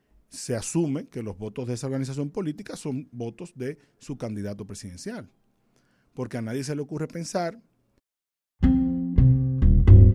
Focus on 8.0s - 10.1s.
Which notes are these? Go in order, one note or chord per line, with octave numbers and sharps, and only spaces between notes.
F3 C4
C3
D#1
D1 G2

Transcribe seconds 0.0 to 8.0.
se asume que los votos de esa organización política son votos de su candidato presidencial. Porque a nadie se le ocurre pensar